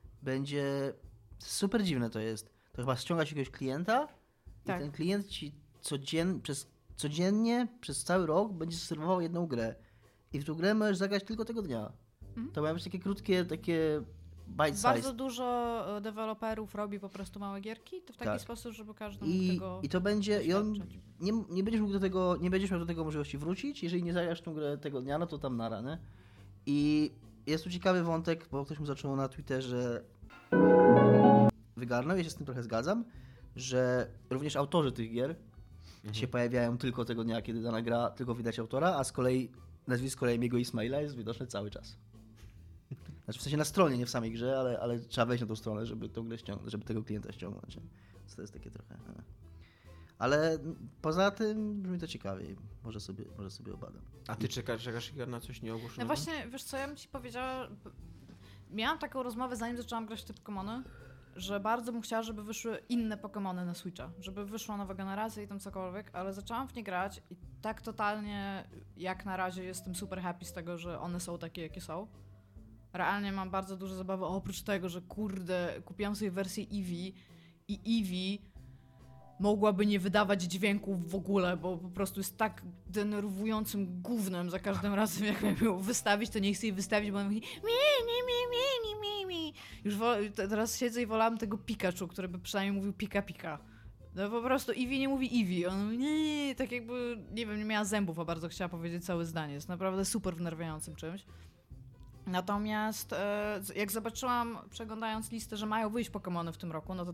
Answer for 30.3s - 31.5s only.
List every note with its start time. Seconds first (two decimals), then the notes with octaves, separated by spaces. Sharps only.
30.52 F#2 D#3 F#3 B4
30.61 G#4
30.70 B4
30.79 G#4
30.88 B2 G#3 B4
30.96 C#5
31.14 G#5
31.23 B2 G#3 F#5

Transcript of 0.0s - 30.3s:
Będzie, super dziwne to jest, to chyba ściągać jakiegoś klienta Tak. i ten klient ci codzien, przez, codziennie, przez cały rok będzie serwował jedną grę i w tą grę możesz zagrać tylko tego dnia. To mają być takie krótkie, takie bite size. Mhm. Bardzo dużo e, deweloperów robi po prostu małe gierki, to w taki Tak. sposób, żeby każdy mógł I, tego I to będzie, i on nie, nie będziesz mógł do tego, nie będziesz miał do tego możliwości wrócić, jeżeli nie zagrasz tą grę tego dnia, no to tam nara, nie? I jest tu ciekawy wątek, bo ktoś mu zaczął na Twitterze